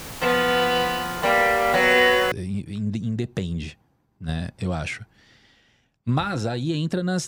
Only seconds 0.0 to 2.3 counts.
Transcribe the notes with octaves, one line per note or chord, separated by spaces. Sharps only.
F3 B3
G3 A#3
F#3 B3